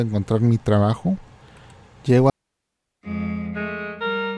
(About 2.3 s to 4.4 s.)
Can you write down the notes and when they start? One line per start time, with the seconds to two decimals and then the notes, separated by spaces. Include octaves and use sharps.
3.04 F2 G#3
3.56 G#3 A3
4.00 G3 A#4